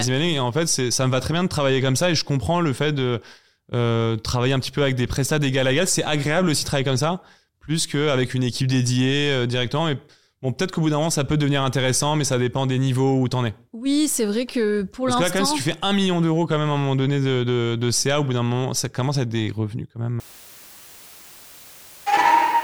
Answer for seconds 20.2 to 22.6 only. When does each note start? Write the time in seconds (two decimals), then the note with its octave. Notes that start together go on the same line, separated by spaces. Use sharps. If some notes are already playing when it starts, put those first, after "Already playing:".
22.07 G#5
22.12 A5
22.18 B5
22.24 A#5